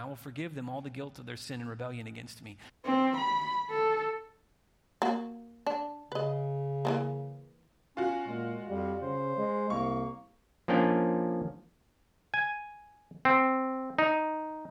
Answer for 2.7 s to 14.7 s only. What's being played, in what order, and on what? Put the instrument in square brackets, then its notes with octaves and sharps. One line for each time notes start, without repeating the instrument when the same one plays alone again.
[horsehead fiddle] C4
B5
A4
[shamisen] A#3 F#4
D4
[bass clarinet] C#3 [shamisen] B4 D#5
[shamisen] E3 A3 A#3
[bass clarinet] C#4 [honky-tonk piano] F4 F#4
[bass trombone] A#2 [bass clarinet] G#3
[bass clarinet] F2 [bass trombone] G3
[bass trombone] C#3 [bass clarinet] C5
[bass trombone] G#3
[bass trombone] C2 [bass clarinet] A#3 [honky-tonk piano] C#6
[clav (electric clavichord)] F3 A#3 C#4 D4 G5
G#5
C4
D#4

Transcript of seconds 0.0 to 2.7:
will forgive them all the guilt of their sin and rebellion against me.